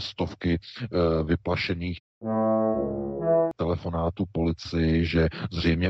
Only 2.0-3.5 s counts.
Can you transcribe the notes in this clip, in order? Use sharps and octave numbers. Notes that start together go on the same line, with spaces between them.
A2
C#2
E3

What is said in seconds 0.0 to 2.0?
stovky uh, vyplašených